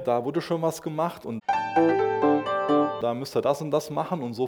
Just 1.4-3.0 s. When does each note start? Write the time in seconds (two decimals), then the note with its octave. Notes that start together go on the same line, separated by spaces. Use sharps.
1.49 G5
1.53 A5
1.76 E3 G5
1.89 G4
1.99 A4
2.22 D3 C5
2.46 D5
2.68 D3 D5